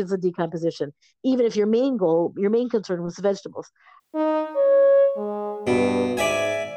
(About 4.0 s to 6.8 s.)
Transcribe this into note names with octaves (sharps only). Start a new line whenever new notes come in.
D#4
C#5
G#3
G2 B2
G#2 D5 E5 G#5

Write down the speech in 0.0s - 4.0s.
is the decomposition even if your main goal your main concern was the vegetables